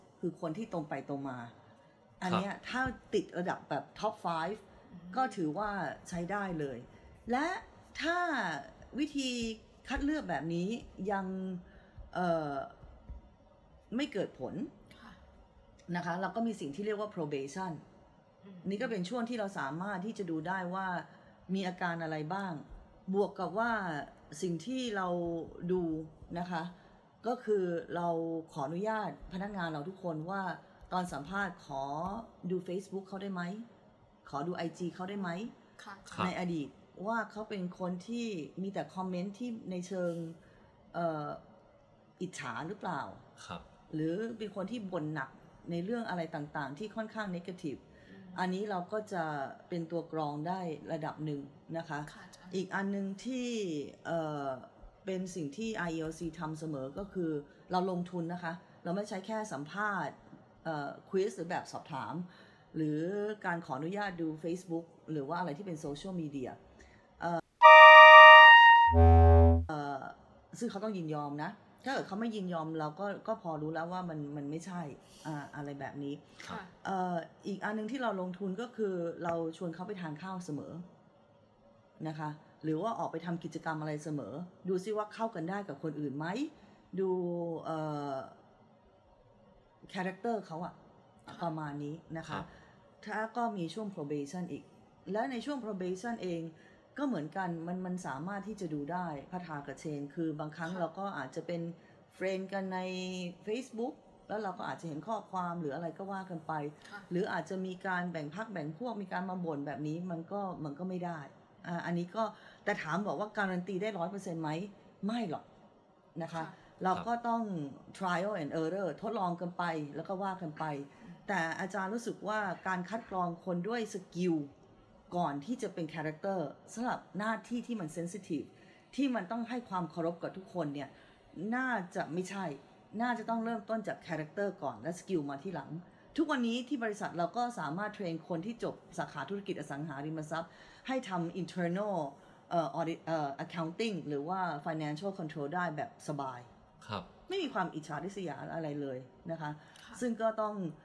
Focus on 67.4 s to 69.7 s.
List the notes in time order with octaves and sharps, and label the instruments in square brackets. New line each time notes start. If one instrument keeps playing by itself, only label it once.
[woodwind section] D#5 D6 [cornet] A#5
[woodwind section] E2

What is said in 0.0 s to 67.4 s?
คือคนที่ตรงไปตรงมาอันเนี้ยถ้า ติดระดับแบบ top 5 ก็ถือว่า ใช้ได้เลยและถ้าวิธีคัดเลือกแบบนี้ยังเอ่อไม่เกิดผลค่ะ นะคะ เราก็มีสิ่งที่เรียกว่า probation นี่ก็เป็นช่วงที่เราสามารถที่จะดูได้ว่ามีอาการอะไรบ้างบวกกับว่าสิ่งที่เราดูนะคะก็คือเราขออนุญาตพนักงานเราทุกคนว่าตอนสัมภาษณ์ขอ ดู Facebook เขาได้ไหม ขอดู IG เขาได้ไหม ค่ะครับในอดีตว่าเขาเป็นคนที่มีแต่คอมเมนต์ที่ในเชิงเอ่ออิจฉาหรือเปล่าครับหรือเป็นคนที่บ่นหนักในเรื่องอะไรต่างๆ ที่ค่อนข้างนกาทีฟอันนี้เราก็จะเป็นตัวกรองได้ระดับหนึ่งนะคะค่ะอาจารย์อีกอันหนึ่งที่เอ่อ เป็นสิ่งที่ IELC ทำเสมอก็คือ เราลงทุนนะคะ เราไม่ใช้แค่สัมภาษณ์ควิสหรือแบบสอบถามหรือ การขออนุญาตดู Facebook หรือว่าอะไรที่เป็นโซเชียลมีเดีย